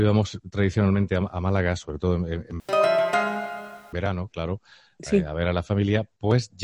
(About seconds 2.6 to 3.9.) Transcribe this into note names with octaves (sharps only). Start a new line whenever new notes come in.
G3 D#5
F3 E5
F3
G#3 F5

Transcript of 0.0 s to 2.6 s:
íbamos tradicionalmente a, Málaga, sobre todo en,